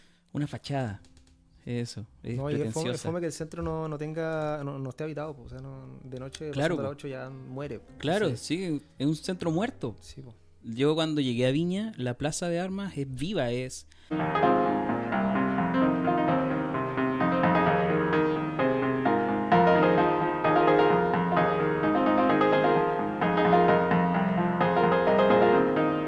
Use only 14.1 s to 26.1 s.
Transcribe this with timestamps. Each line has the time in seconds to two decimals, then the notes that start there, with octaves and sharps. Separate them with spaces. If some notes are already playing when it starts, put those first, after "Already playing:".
Already playing: F2 D#3 D#4
14.19 D#2
14.35 G#4
14.42 G#2 C4 F4
14.66 G#2
14.89 A#2
15.12 C2
15.35 C3
15.58 F2
15.74 C4
15.81 D#3 D#4
16.04 D#3 F4
16.18 D#4
16.28 D#2 C4
16.50 D#3
16.74 C3
16.97 C3
17.20 F2 D#4
17.32 C4
17.43 F2 D#4
17.55 D#4 G#4
17.66 D#2 D#4 G#4
17.90 D#3
18.13 D#3
18.36 D#3
18.59 C3 G#4 C5
18.82 C3
19.05 G#2 F4 A#4
19.28 G#2
19.52 F2 F4 A#4
19.67 A#4 D#5
19.75 D#3
19.83 G#4 C5
19.98 F3 D#4
20.21 F3
20.44 D#2 D#4 G#4
20.56 F4 A#4
20.67 D#3 G#4 C5
20.79 F4 A#4
20.90 F2
21.14 F2
21.32 F4
21.36 D#2 D#4 G#4
21.60 D#3
21.83 G#2 D#4
21.95 C4 F4
22.06 G#2 D#4
22.18 C4 F4
22.29 D#3 D#4 G#4
22.41 G#4 C5
22.52 D#3 G#4 C5
22.64 F4 A#4
22.76 F3
22.99 G#2
23.21 F2 D#4 G#4
23.37 D#4 G#4
23.45 F2
23.52 F4 A#4
23.68 F2 A#4 D#5
23.91 F2
24.14 C2
24.37 F3
24.61 F2 G#4 C5
24.76 F4 A#4
24.84 F2
24.92 G#4 C5
25.07 C2 A#4 D#5
25.18 G#4 C5
25.30 A#2 G#4 C5
25.42 F4 A#4
25.53 D#3 C4
25.76 D#3 D#4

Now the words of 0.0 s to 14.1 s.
una fachada. Eso, es no, y es fome, es fome que el centro no, no tenga no, no esté habitado, po, o sea, no- de noche Claro, a las po. 8 ya muere. po. Claro, sí, es un centro muerto. sí. Yo cuando llegué a Viña, la plaza de armas es viva, es,